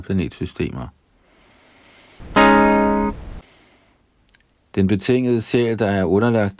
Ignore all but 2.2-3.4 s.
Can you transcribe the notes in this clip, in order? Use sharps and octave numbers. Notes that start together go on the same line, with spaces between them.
G#3 C#4 D#4